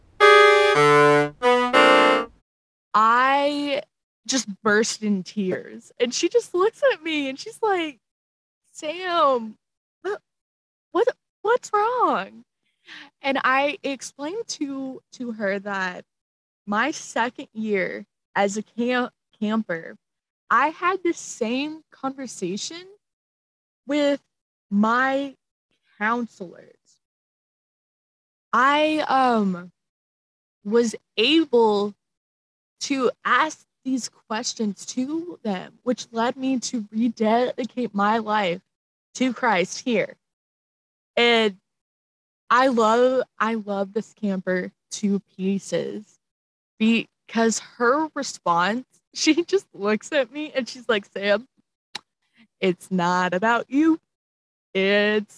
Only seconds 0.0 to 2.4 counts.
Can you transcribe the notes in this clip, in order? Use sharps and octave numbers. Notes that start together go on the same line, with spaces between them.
G4 G#4 D5
D3
B3
F3 A3 A#3 C4 D4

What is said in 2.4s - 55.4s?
I just burst in tears. And she just looks at me and she's like, Sam, what, what what's wrong? And I explained to to her that my second year as a camp camper, I had the same conversation with my counselors. I um was able to ask these questions to them, which led me to rededicate my life to Christ here. And I love I love this camper to pieces because her response, she just looks at me and she's like, Sam, it's not about you. It's